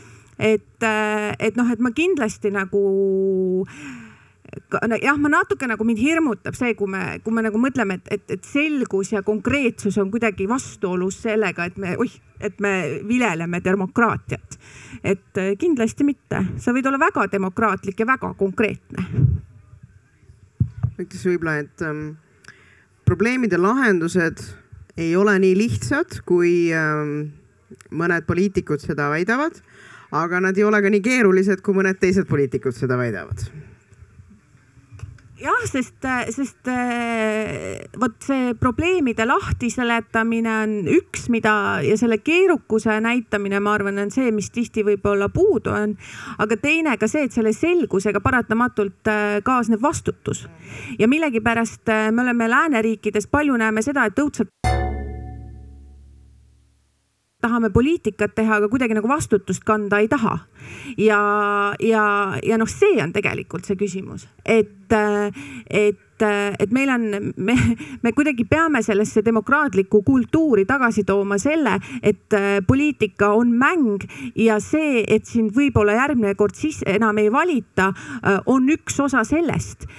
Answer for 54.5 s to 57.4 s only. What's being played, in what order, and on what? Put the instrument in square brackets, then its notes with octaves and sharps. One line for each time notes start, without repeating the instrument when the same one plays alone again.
[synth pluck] C#2 A2 F#5 A6 C7